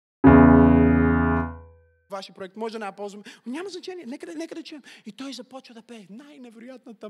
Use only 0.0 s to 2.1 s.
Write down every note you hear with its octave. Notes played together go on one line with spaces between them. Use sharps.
E2 C#3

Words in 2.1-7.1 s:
вашия проект, може да не я ползваме. Няма значение, нека да, нека да чуем. И той започва да пее най-невероятната